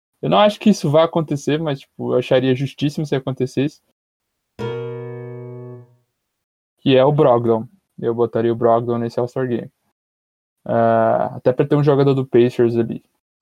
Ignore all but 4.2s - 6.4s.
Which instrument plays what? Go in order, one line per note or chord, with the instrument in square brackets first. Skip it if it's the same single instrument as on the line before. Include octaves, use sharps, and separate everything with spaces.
[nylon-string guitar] B2 A#4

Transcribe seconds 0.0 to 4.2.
eu não acho que isso vai acontecer, mas tipo, eu acharia justíssimo se acontecesse,